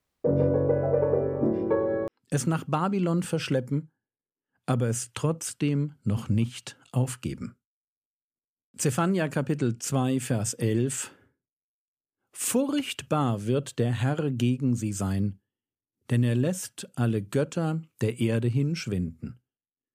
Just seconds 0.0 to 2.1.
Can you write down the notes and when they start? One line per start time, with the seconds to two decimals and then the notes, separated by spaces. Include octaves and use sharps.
0.24 F#1 F#2 C#3 B4 D5
0.39 B4 D5
0.54 A4 C#5
0.69 B4 D5
0.83 C#5 E5
0.93 B4 D5
1.02 A4 C#5
1.12 G4 B4
1.41 A2 F#3 A3 E4
1.70 A4 C#5